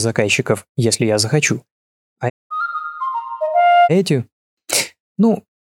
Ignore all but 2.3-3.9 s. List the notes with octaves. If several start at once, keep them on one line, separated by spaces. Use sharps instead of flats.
D#6
F6
D#6
C6
A#5
D#5
F5